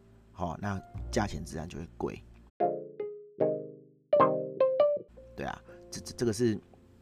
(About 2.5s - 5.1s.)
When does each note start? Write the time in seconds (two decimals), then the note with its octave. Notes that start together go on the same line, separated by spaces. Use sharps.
2.60 D3 F3 G#3 F4
3.00 G#4
3.40 C3 D#3 G#3
4.13 D5
4.20 C3 D#3 G3 C5
4.60 C5
4.80 D5